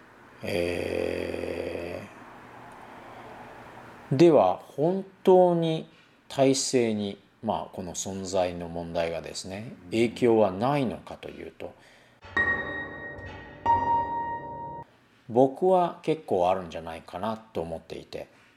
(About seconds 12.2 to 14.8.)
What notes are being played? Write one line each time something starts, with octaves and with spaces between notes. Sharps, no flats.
A#6
A#5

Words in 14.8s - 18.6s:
僕は結構あるんじゃないかなと思っていて